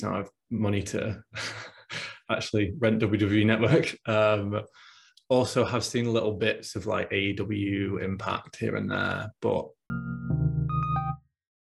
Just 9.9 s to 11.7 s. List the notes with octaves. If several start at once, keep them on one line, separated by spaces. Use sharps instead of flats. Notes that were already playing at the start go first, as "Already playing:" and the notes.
Already playing: C2 C3 F3 A#3 D#6 F6
D2 C3 D#3
D#6
D#6
G5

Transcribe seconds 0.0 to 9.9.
Now I have money to actually rent WWE Network. Um, also, have seen little bits of like AEW Impact here and there, but